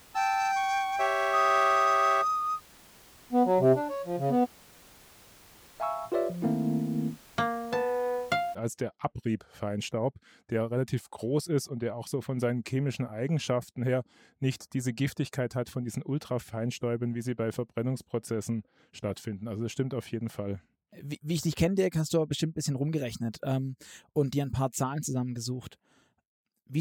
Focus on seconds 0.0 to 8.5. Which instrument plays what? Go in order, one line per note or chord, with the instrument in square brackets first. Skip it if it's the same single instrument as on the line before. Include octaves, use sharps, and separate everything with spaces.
[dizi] G5 [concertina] A5 E6
[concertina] C#6
G4 C#5 E5
[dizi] D#6
[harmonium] B3
F#3
C3
D4
C#5
F3
C#3
B3
[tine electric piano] E5 F5 G#5 A#5 C#6 E6
F4 G4 B4 C#5 D5 E5
F3
D#3 A3 A#3 C4 E4
[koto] A#3
[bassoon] B3 [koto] A5
[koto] F5